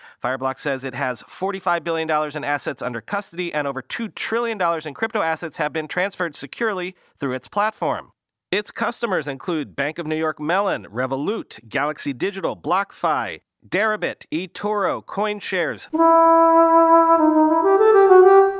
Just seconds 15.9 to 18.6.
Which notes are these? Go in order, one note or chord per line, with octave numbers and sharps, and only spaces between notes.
D#4
E4
D#4
D#4
E4
G4
A4
G4
F#4
G4